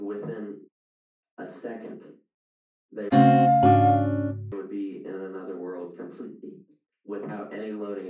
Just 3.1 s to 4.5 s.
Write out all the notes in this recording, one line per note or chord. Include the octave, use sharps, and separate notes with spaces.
C#3 A3 C4 C#4 F#4 F5
G#2 C#4 D4 F#4